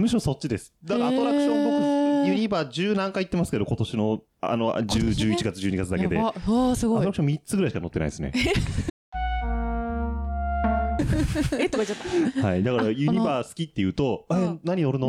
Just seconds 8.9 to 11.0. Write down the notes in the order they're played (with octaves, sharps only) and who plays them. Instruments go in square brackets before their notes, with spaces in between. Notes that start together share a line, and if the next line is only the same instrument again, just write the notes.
[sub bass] A#1 [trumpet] F#5
[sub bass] A1 [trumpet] A#3
[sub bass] C#2
[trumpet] F5
[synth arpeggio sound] A3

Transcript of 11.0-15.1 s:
えとか言っちゃった。はい。だから、ユニバー好きって言うと、うんえ、何乗るの？